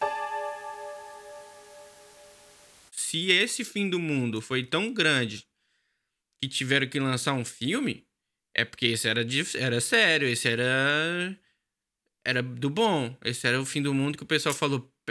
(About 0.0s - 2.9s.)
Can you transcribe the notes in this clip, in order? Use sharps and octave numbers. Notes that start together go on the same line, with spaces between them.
G#4 D5 A5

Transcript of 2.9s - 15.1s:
Se esse fim do mundo foi tão grande que tiveram que lançar um filme, é porque esse era, era sério, esse era. Era do bom. Esse era o fim do mundo que o pessoal falou: